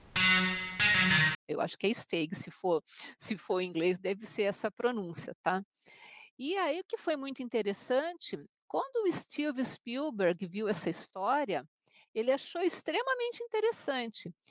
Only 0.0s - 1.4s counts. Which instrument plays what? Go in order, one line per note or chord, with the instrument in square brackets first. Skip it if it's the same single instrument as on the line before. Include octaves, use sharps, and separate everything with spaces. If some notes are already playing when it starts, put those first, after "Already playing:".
[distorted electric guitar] F#3
G#3
F#3
D#3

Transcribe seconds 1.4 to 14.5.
Eu acho que é Steig, se for, se for em inglês, deve ser essa pronúncia, tá? E aí o que foi muito interessante, quando o Steven Spielberg viu essa história, ele achou extremamente interessante.